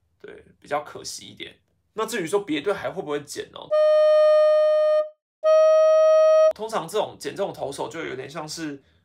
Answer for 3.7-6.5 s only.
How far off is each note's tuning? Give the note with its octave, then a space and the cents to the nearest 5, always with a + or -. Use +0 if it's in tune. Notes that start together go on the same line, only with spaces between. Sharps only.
D#5 -25
D#5 +20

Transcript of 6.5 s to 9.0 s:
通常这种减这种投手，就有点像是